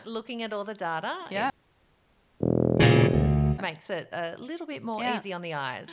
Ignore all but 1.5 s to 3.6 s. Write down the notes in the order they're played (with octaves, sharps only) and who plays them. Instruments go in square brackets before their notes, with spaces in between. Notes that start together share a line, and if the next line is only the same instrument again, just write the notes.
[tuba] E1
[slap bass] A#2 C#3
D2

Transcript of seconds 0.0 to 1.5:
looking at all the data, yeah.